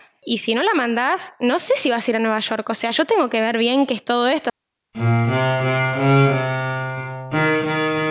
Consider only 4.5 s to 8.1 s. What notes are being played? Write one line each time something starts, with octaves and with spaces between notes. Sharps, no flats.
A#2
C3
C3
C#3
C3
D#3
D#3